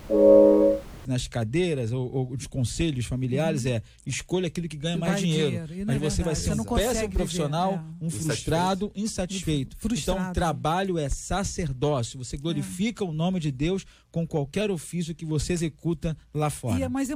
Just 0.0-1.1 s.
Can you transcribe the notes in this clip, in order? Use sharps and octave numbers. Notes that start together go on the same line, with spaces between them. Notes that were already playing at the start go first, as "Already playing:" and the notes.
G#3 D#4 B4 C#5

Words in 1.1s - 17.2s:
nas cadeiras ou, ou os conselhos familiares é escolha aquilo que ganha mais vai dinheiro. dinheiro. Mas é você vai verdade. ser Você um péssimo viver, profissional, é. um frustrado, insatisfeito. Frustrado. Então, trabalho é sacerdócio. Você glorifica o nome de Deus com qualquer ofício que você executa lá fora. E é- mas é